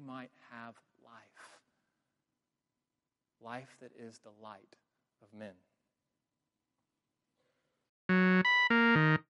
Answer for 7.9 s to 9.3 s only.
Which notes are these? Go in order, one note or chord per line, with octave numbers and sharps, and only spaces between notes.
F#3
B5
A#3
D#3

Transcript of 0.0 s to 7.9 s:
might have life. Life that is the light of men.